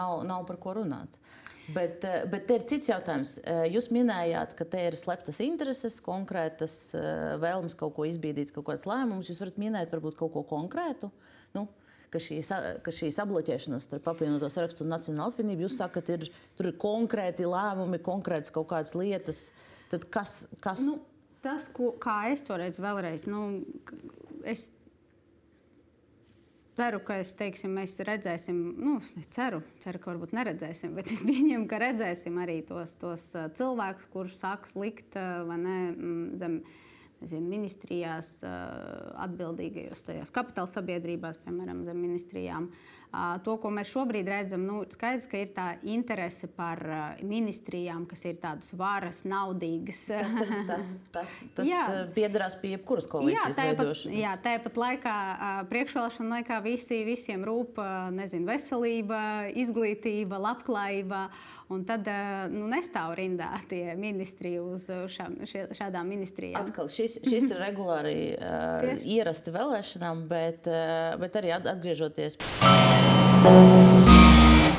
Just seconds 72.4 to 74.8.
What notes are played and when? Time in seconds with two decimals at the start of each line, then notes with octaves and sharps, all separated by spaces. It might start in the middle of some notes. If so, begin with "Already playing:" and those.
72.61 C2 F#2 D6 E6
73.45 F#3 B4 E5 A5
74.06 C2 F2 D#3 A#3 D#6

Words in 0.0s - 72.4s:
nav, nav par ko runāt. Bet, bet te ir cits jautājums. Jūs minējāt, ka te ir sleptas intereses, konkrētas vēlmes kaut ko izbīdīt, kaut kādas lēmumus. Jūs varat minēt varbūt kaut ko konkrētu. Nu, ka šī, ka šī sabloķēšanās starp apvienoto sarakstu un Nacionālo apvienību, jūs sakat, ir, tur ir konkrēti lēmumi, konkrētas kaut kādas lietas. Tad kas? kas... Nu, tas, ko, kā es to redzu, vēlreiz. Nu, es ceru, ka es, teiksim, mēs redzēsim, nu, ceru, ceru, ka varbūt neredzēsim, bet es pieņemu, ka redzēsim arī tos, tos cilvēkus, kurus sāks likt ne, zem nezinu, ministrijās, atbildīgajos tajās kapitāla sabiedrībās, piemēram, zem ministrijām. To, ko mēs šobrīd redzam, nu, skaidrs, ka ir tā interese par ministrijām, kas ir tādas varas, naudīgas. Tas, tas, tas, tas piederās pie jebkuras koalīcijas jā, veidošanas. Jā, tāpat laikā, priekšvēlēšana laikā visi, visiem rūp nezinu, veselība, izglītība, labklājība. Un tad nu, nestāv rindā tie ministri uz šām, šādām ministrijām. Atkal šis, šis ir regulāri uh, ierasti vēlēšanām, bet, uh, bet arī atgriežoties